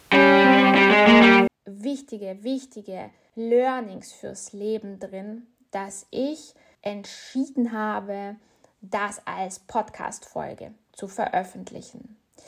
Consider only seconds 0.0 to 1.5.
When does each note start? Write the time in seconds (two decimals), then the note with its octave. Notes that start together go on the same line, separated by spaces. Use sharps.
0.13 G3 C#4
0.44 C4
0.75 G3
0.91 G#3
1.07 G#3 A#3
1.22 G3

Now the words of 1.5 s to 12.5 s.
wichtige, wichtige Learnings fürs Leben drin, dass ich entschieden habe, das als Podcast-Folge zu veröffentlichen.